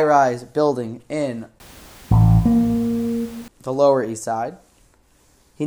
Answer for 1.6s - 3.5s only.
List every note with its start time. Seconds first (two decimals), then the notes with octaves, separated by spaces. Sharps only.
2.11 A1
2.45 A#3